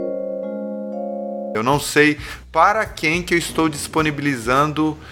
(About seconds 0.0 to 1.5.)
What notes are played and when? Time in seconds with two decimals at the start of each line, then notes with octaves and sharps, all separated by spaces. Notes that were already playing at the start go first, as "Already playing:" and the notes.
Already playing: G3 C#4 F4 A#4 C5 C#5 D#5
0.43 G#3 C#4 F4
0.92 C#5 F5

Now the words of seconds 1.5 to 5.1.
eu não sei para quem que eu estou disponibilizando